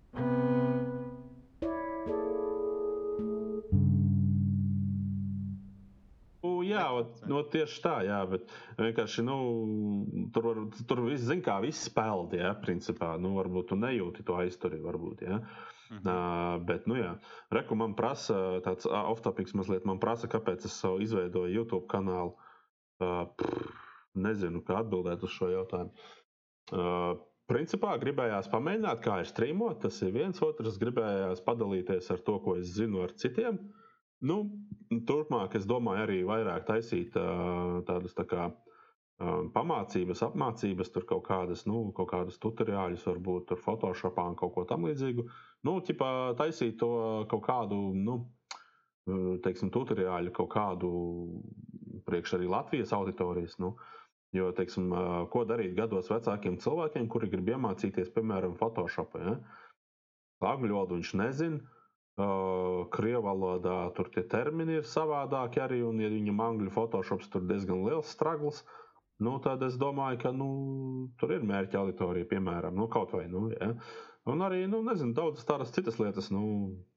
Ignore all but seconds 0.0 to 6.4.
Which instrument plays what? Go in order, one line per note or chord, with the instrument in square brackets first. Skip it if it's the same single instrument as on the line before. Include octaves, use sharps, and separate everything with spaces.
[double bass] C3 B3
[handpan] E4 C#5 D5
[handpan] A#3 A4 D5 [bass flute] G#4
[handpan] A3
[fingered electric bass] G2 C#3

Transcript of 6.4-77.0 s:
jā, netraucē. no tieši tā, jā, bet vienkārši nu, tur, var, tur viss, zin, kā viss spēlē, ja, principā. Nu, varbūt tu nejūti to aizturi, varbūt, ja. Mhm. Uh, bet, nu, jā, reku man prasa, tāds off-topics mazliet man prasa, kāpēc es savu izveidoju YouTube kanālu. Uh, pff, nezinu, kā atbildēt uz šo jautājumu. Uh, principā gribējās pamēģināt, kā ir strīmot. Tas ir viens, otrs gribējās padalīties ar to, ko es zinu ar citiem. Nu, turpmāk, es domāju, arī vairāk taisīt uh, tādas tā kā, pamācības, apmācības, tur kaut kādas, nu, kaut kādas tutoriāļus, varbūt tur Photoshopā un kaut ko tamlīdzīgu. Nu, ķipā, taisīt to kaut kādu, nu, uh, teiksim, tutoriāļu kaut kādu priekš arī Latvijas auditorijas. Nu, Jo, teiksim, ko darīt gados vecākiem cilvēkiem, kuri grib iemācīties, piemēram, Photoshop? Ja? Angļu valodu viņš nezina, krievu valodā tur tie termini ir savādāki arī, un, ja viņam angļu Photoshops tur diezgan liels stragls, nu, tad es domāju, ka nu, tur ir mērķa auditorija, piemēram, nu, kaut vai. Nu, ja? Un arī, nu, nezinu, daudzas tādas citas lietas. Nu,